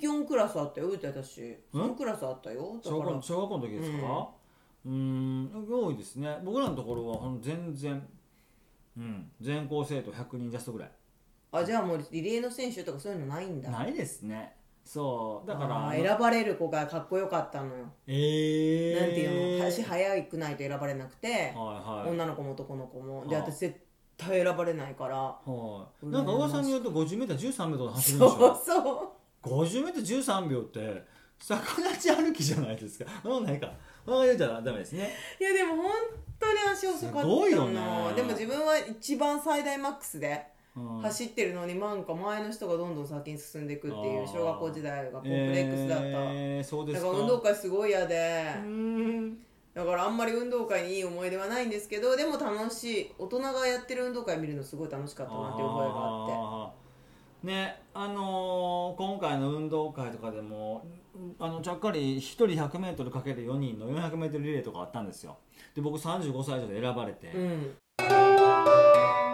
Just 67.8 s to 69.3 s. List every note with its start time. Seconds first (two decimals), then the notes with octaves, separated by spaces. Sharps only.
67.99 F#4
68.10 G4
68.38 E4
68.66 D4
68.94 B3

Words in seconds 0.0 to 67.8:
34クラスあったよって私。3クラスあったよ。だ小学小学校の時ですか？うーん。多いですね。僕らのところは全然うん。全校生徒100人ジャストぐらい。あじゃあもうリレーの選手とかそういうのないんだ。ないですね。そう。だから選ばれる子がかっこよかったのよ、えー、なんていうの？足速くないと選ばれなくて、はいはい。女の子も男の子も。ではあ。私絶対選ばれないから。はい、なんか噂によると 50m13 秒とか走るんでしそうょそう。50m13 秒って 逆立ち歩きじゃないですか。そんなことないか。分かりじゃダメですね。いやでも本当に足遅かったのすごいよねでも自分は一番最大マックスでうん。走ってるのになんか前の人がどんどん先に進んでいくっていうあー。小学校時代がコンプレックスだった、えー、そうですか。だから運動会すごい嫌で。うーんだからあんまり運動会にいい思い出はないんですけどでも楽しい大人がやってる運動会見るのすごい楽しかったなっていう覚えがあって。ねあのー今回の運動会とかでも あのちゃっかり1人 100m×4 人の 400m リレーとかあったんですよ。で僕35歳以上で選ばれて、うん。